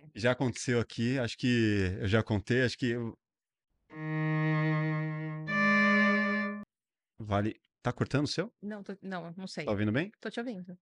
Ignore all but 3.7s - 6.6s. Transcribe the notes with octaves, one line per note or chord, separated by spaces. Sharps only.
D#3
G#3 D5